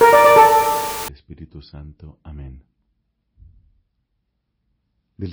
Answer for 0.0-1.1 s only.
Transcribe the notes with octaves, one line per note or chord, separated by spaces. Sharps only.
A#4
D5
D5
A4